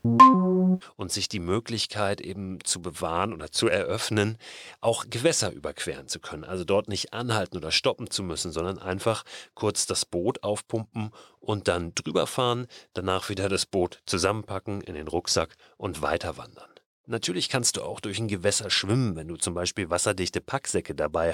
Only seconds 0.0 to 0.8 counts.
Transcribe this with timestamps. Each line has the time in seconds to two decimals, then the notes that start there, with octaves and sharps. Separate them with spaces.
0.05 A#2
0.20 C4 C6
0.34 F#3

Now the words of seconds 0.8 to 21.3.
und sich die Möglichkeit eben zu bewahren oder zu eröffnen, auch Gewässer überqueren zu können, also dort nicht anhalten oder stoppen zu müssen, sondern einfach kurz das Boot aufpumpen und dann drüber fahren, danach wieder das Boot zusammenpacken in den Rucksack und weiter wandern. Natürlich kannst du auch durch ein Gewässer schwimmen, wenn du zum Beispiel wasserdichte Packsäcke dabei